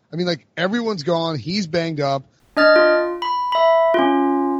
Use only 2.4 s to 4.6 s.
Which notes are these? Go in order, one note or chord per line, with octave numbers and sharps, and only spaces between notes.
D4 D#5 F6 A6
F4
B5
E5 B5
C#4 F4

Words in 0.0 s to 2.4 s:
I mean, like everyone's gone. He's banged up.